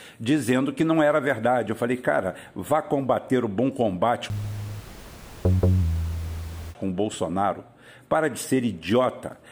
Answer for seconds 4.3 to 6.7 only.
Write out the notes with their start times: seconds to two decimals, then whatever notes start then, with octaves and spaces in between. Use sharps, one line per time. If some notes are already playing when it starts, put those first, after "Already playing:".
Already playing: G#2
5.45 F#2
5.63 F#2
5.82 E2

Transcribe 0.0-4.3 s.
dizendo que não era verdade. Eu falei, cara, vá combater o bom combate